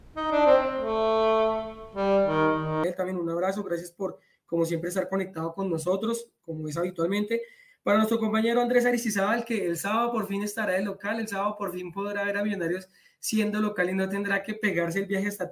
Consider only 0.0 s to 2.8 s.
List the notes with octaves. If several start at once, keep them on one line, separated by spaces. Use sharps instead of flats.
D#4
D4
C4
A3
G3
D#3
D#3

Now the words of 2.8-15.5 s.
él, también un abrazo, gracias por, como siempre, estar conectado con nosotros, como es habitualmente. Para nuestro compañero Andrés Aristizábal, que el sábado por fin estará de local, el sábado por fin podrá ver a Millonarios siendo local y no tendrá que pegarse el viaje hasta